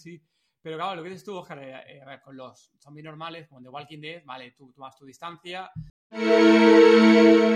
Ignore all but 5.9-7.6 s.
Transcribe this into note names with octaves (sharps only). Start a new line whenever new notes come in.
A3 E4 A#4 C#7